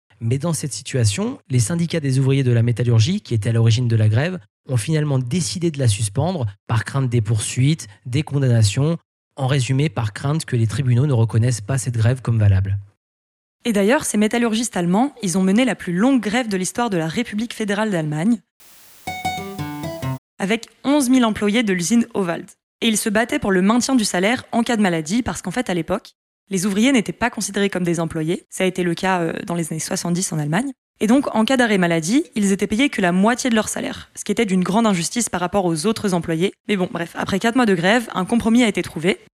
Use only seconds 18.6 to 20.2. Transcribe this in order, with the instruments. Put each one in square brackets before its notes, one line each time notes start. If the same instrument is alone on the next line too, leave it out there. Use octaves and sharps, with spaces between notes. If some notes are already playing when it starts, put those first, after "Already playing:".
[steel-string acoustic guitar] F#5
F#5
G3
D3
E4
C3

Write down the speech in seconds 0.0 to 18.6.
mais dans cette situation, les syndicats des ouvriers de la métallurgie, qui étaient à l'origine de la grève, ont finalement décidé de la suspendre par crainte des poursuites, des condamnations, en résumé par crainte que les tribunaux ne reconnaissent pas cette grève comme valable. Et d'ailleurs, ces métallurgistes allemands, ils ont mené la plus longue grève de l'histoire de la République fédérale d'Allemagne,